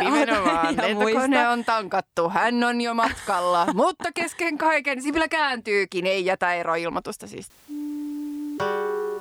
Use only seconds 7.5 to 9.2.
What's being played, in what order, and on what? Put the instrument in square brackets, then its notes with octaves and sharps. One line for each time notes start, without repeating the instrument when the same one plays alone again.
[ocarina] D4
[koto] G3 F#4 [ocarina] G#4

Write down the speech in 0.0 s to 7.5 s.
Nimenomaan, lentokone muista. on tankattu, hän on jo matkalla, mutta kesken kaiken Sipilä kääntyykin, ei jätä eroilmoitusta siis